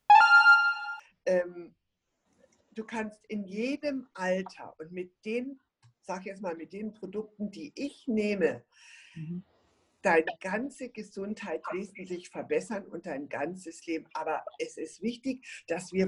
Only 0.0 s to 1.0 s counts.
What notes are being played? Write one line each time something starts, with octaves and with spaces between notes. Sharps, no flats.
G#5
A5
F6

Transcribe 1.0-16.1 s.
ähm, du kannst in jedem Alter und mit den sage jetzt mal, mit den Produkten, die ich nehme, mhm. deine ganze Gesundheit wesentlich verbessern und dein ganzes Leben. Aber es ist wichtig, dass wir